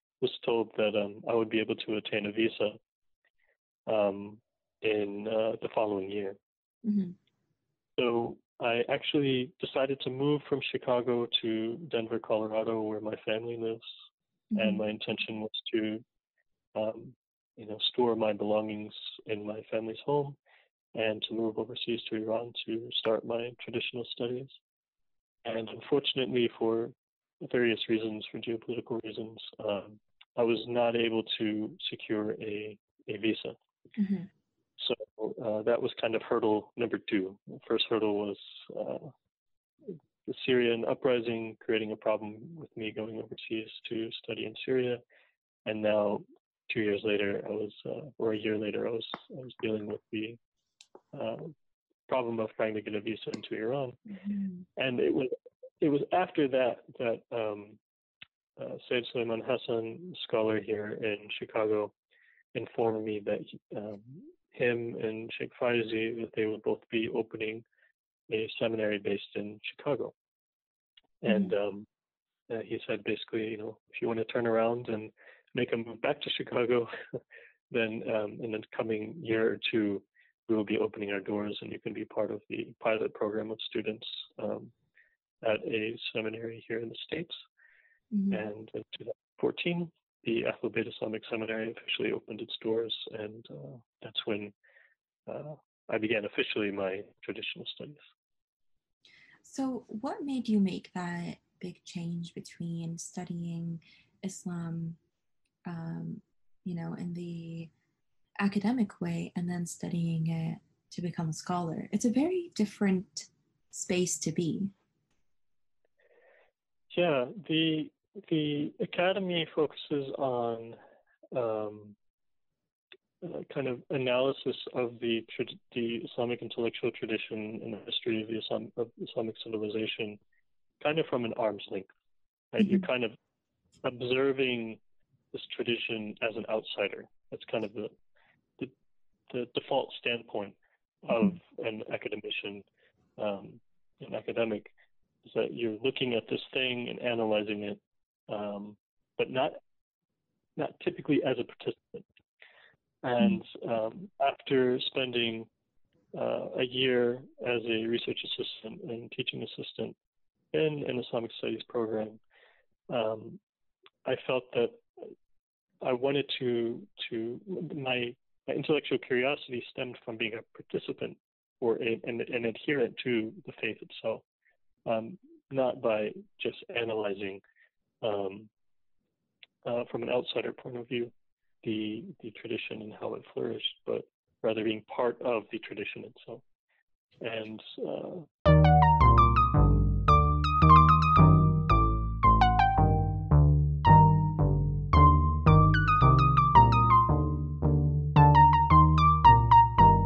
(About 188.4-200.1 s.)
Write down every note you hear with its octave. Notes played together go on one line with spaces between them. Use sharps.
D#2 D#3 D5
F#5
A#5
C2 A#2 C6
D6
D#6
A1 G2 D3
D2 D3 D6
D#6
D#2 D#3 D6
C6
D6
D#6
D#6
G1 F#2 D#3 D6
A1 A2 D6
A1 A2 C6
F#5
G5
A1 G2 D#3
D2 D3
G1 G2 D#3 A#5
A1 G2 D3
D#2 D3 C6
G1 G2 D#3 D6
F#6
D#6
C2 C3 D#3 D6
D#6
D6
C2 A#2 A#5
D#6
C6
D#2 D3
D#2 D3
D#2 D3 A5
A#5
A#5
D#2 D#3 C6
D6
C2 A#2 A#5
A#5
G1 G2 D#3 A#5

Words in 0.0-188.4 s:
was told that um, I would be able to attain a visa um, in uh, the following year. Mm-hmm. So I actually decided to move from Chicago to Denver, Colorado, where my family lives, mm-hmm. and my intention was to, um, you know, store my belongings in my family's home, and to move overseas to Iran to start my traditional studies. And unfortunately, for various reasons, for geopolitical reasons, um, I was not able to secure a, a visa. Mm-hmm. So uh, that was kind of hurdle number two. The first hurdle was uh, the Syrian uprising creating a problem with me going overseas to study in Syria, and now two years later, I was, uh, or a year later, I was, I was dealing with the uh, problem of trying to get a visa into Iran, mm-hmm. and it was, it was after that that um, uh, Said Suleiman Hassan, scholar here in Chicago, informed me that um, him and Sheikh Faizi that they would both be opening a seminary based in Chicago. And mm-hmm. um, uh, he said basically, you know, if you want to turn around and make a move back to Chicago, then um, in the coming year or two, we will be opening our doors and you can be part of the pilot program of students um, at a seminary here in the States. Mm-hmm. And in 2014, the Bayt Islamic Seminary officially opened its doors, and uh, that's when uh, I began officially my traditional studies. So, what made you make that big change between studying Islam, um, you know, in the academic way and then studying it to become a scholar? It's a very different space to be. Yeah, the the academy focuses on um, uh, kind of analysis of the the Islamic intellectual tradition and the history of the Islam, of Islamic civilization, kind of from an arm's length. Right? Mm-hmm. You're kind of observing this tradition as an outsider. That's kind of the the, the default standpoint of mm-hmm. an academician, um, an academic, is that you're looking at this thing and analyzing it, um, but not not typically as a participant. And um, after spending uh, a year as a research assistant and teaching assistant in an Islamic studies program, um, I felt that I wanted to to my, my intellectual curiosity stemmed from being a participant or a, an, an adherent to the faith itself, um, not by just analyzing um, uh, from an outsider point of view the the tradition and how it flourished, but rather being part of the tradition itself. And uh,